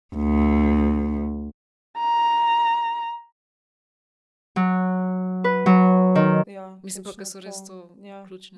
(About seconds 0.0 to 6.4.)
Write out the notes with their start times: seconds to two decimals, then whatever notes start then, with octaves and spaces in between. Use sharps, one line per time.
0.16 D2
1.98 A#5
4.56 F#3
5.44 B4
5.66 F#3
6.15 D#3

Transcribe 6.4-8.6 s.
ja, mislim pa, ker so res to ja, ključne